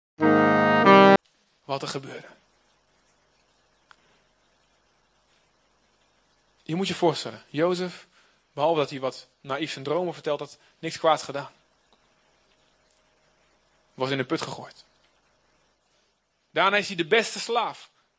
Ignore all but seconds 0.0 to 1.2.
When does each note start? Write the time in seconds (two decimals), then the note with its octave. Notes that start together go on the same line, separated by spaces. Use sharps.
0.21 G#2 D#3 A#3 D#4
0.83 C3 D#3 G3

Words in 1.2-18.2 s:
wat er gebeurde. Je moet je voorstellen, Jozef, behalve dat hij wat naïef zijn dromen vertelt, had niks kwaads gedaan. Was in de put gegooid. Daarna is hij de beste slaaf.